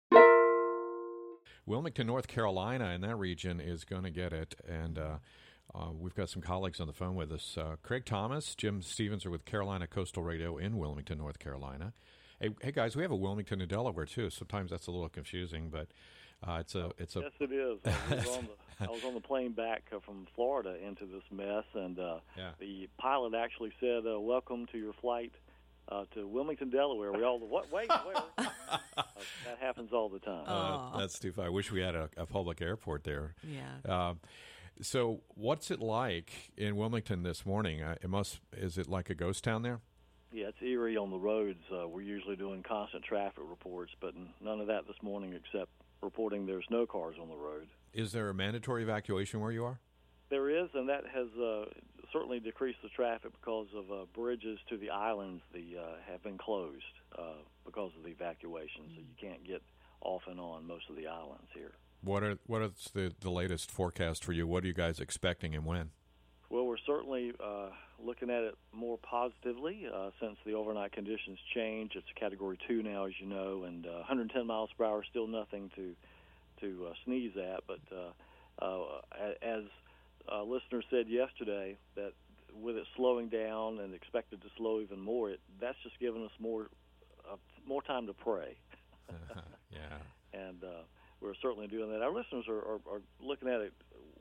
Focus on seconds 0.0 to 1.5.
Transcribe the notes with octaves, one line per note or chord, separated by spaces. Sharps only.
F4 A#4 E5